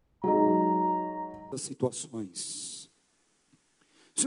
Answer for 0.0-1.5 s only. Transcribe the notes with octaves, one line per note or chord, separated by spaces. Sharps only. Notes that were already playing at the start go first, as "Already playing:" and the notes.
F#3 G#3 D#4 A#5